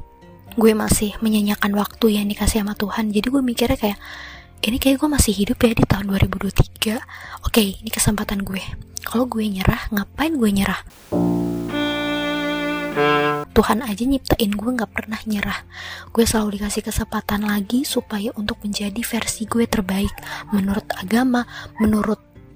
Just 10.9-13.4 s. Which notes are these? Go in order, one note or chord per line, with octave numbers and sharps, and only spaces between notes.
A#1
D4
D3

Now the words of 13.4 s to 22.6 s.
Tuhan aja nyiptain gue nggak pernah nyerah. Gue selalu dikasih kesempatan lagi supaya untuk menjadi versi gue terbaik menurut agama menurut